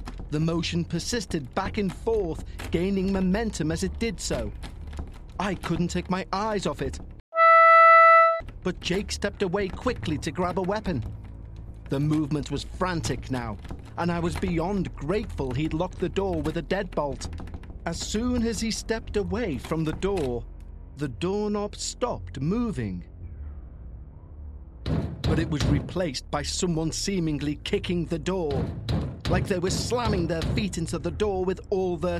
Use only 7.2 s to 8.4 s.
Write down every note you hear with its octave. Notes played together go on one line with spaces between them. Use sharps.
E5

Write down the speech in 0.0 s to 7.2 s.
The motion persisted back and forth, gaining momentum as it did so. I couldn't take my eyes off it,